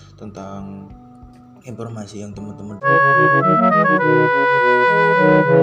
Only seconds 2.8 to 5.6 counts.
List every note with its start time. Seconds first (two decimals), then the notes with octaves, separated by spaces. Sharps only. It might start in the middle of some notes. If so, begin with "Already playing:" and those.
2.83 C#3 E3 C#5
2.98 C#3
3.12 B2 D#3
3.27 C#3 E3
3.41 D#3 F#3 E5
3.56 F#3 A#3
3.62 E5
3.70 E3 G#3 D#5
3.84 D#3 F#3 C#5
3.99 B2 D#3 B4
4.28 C#3
4.48 C#3
4.57 B2
4.86 E3 G#3
5.14 D#3 F#3
5.43 C#3 E3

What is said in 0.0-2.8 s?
tentang informasi yang teman-teman